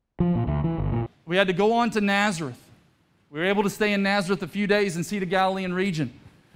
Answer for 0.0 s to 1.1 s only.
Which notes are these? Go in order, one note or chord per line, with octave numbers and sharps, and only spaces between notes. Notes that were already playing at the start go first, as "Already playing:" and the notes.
F3
A#2
D2
E3
G1
A#2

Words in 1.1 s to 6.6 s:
We had to go on to Nazareth. We were able to stay in Nazareth a few days and see the Galilean region.